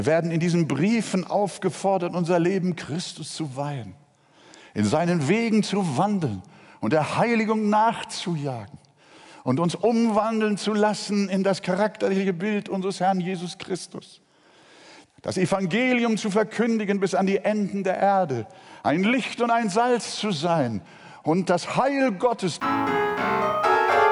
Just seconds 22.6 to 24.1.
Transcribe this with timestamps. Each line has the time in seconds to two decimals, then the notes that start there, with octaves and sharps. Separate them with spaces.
22.61 F#2 A2 E6
22.87 F2 G#4
23.17 C2 G3 A3 F#5
23.42 D#5
23.63 F#4 A4 A#4 E5 G#5 E6
23.88 G#4 A4 C#5 D5 F5 G5